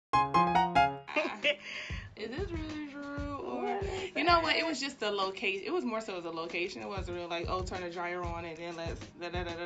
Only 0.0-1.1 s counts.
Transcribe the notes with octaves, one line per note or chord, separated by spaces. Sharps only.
C#3 G#5 C6
F3 G#5 C6
G#5
F3 F#5 A#5
C#3 F5 G#5